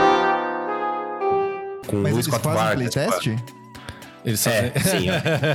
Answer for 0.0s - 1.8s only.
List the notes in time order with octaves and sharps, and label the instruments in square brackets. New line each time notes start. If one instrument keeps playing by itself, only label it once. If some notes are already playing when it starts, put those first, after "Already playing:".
Already playing: [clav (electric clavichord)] F3 B3 D#4 [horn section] G4
[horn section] G#4
G4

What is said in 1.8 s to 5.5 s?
Com o Scott Vargas. Playtest? Tipo, eles é, sim.